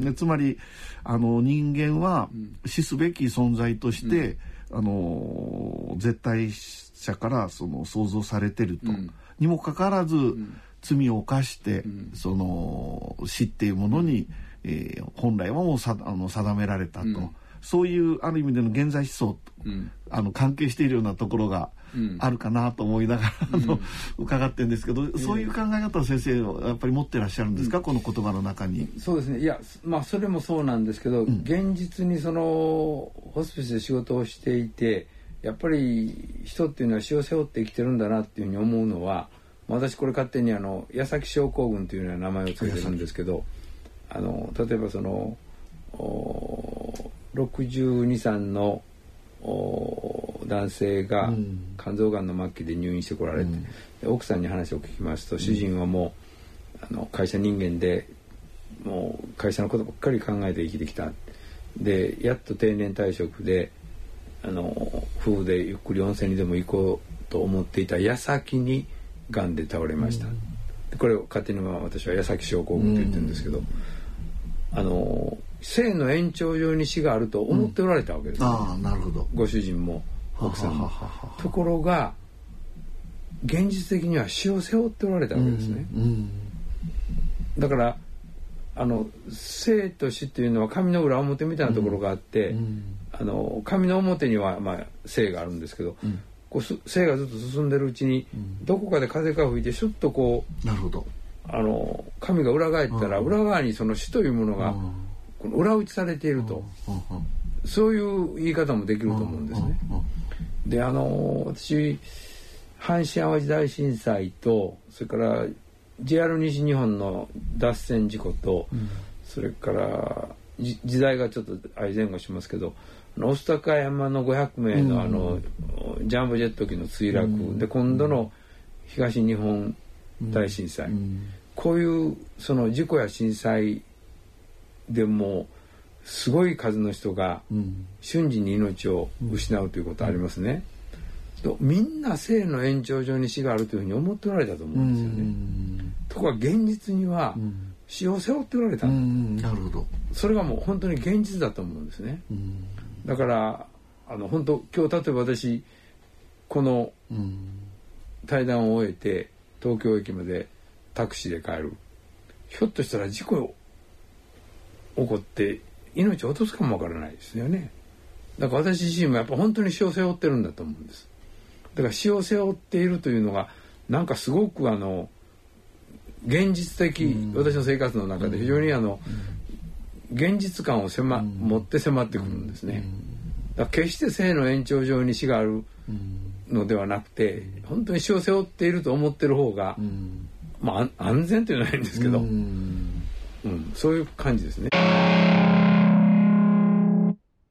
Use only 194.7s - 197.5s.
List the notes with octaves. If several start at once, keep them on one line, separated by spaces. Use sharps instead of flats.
F3 G#3 C#5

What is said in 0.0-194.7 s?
つまりあの人間は死すべき存在として、あの絶対者からその想像されてると、にもかかわらず、罪を犯して、その死っていうものに、えー、本来はもうさあの定められたと、うん、そういうある意味での現在思想と、うん、あの関係しているようなところがあるかなと思いながら、あの伺ってるんですけど、そういう考え方を先生はやっぱり持ってらっしゃるんですか、この言葉の中に。そうですね。いやまあそれもそうなんですけど、現実にそのホスピスで仕事をしていてやっぱり人っていうのは死を背負って生きてるんだなっていうふうに思うのは私これ勝手にあの矢崎症候群というような名前を付けてるんですけど。あの例えばその 62歳の 男性が肝臓がんの末期で入院してこられて、うん、奥さんに話を聞きますと、主人はもうあの会社人間でもう会社のことばっかり考えて生きてきた。でやっと定年退職であの夫婦でゆっくり温泉にでも行こうと思っていた矢先にがんで倒れました、うん、これを勝手に私は矢先症候群と言ってるんですけど、うん。あの性の延長上に死があると思っておられたわけです、ね、ああなるほど。ご主人も奥さんも。ところが現実的には死を背負っておられたわけですね、うんうん、だからあの生と死っていうのは紙の裏表みたいなところがあって、うん、あの紙の表には、まあ、生があるんですけど、こう生がずっと進んでるうちに、どこかで風が吹いてシュッとこうなるほど。あの神が裏返ったら裏側にその死というものがこの裏打ちされていると。そういう言い方もできると思うんですね。であの私阪神・淡路大震災とそれから JR 西日本の脱線事故と、それから時代がちょっと相前後しますけど 御巣鷹山の500名のあの、ジャンボジェット機の墜落、で今度の東日本大震災、うん、こういうその事故や震災でもすごい数の人が瞬時に命を失うということありますね。とみんな生の延長上に死があるというふうに思っておられたと思うんですよね。ところが現実には死を背負っておられた。なるほど。それがもう本当に現実だと思うんですね。だからあの本当今日例えば私この対談を終えて東京駅までタクシーで帰るひょっとしたら事故起こって命を落とすかもわからないですよね。だから私自身もやっぱ本当に死を背負ってるんだと思うんです。だから死を背負っているというのがなんかすごくあの現実的、うん、私の生活の中で非常にあの、うん、現実感を迫、うん、持って迫ってくるんですね、だ決して生の延長上に死があるのではなくて本当に死を背負っていると思ってる方が、うん、まあ安全というのはないんですけど、うん、うん、そういう感じですね。